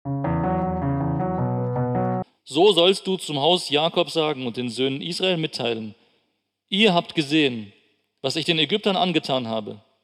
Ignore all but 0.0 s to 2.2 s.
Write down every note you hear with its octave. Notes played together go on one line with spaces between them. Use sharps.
C#3
E2
F#3
E2
C#3
E2
F#3
B2
B3
B2
F#3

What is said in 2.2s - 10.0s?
so sollst du zum Haus Jakob sagen und den Söhnen Israel mitteilen, ihr habt gesehen, was ich den Ägyptern angetan habe